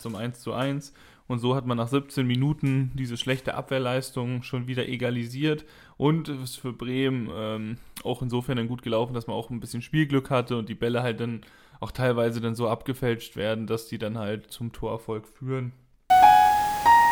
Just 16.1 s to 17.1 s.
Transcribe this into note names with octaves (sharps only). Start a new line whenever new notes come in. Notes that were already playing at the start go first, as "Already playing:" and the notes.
Already playing: F#5
G#5
A#5